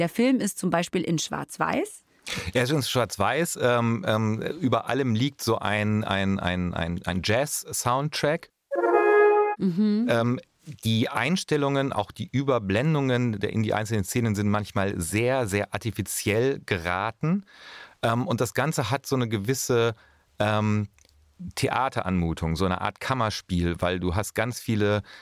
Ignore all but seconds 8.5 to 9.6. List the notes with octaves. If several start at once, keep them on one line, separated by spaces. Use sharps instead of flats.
C#5
F4
A#4
F4
G#4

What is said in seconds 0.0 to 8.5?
Der Film ist zum Beispiel in Schwarz-Weiß. Er ist in Schwarz-Weiß. Ähm, ähm, über allem liegt so ein, ein, ein, ein, ein Jazz-Soundtrack.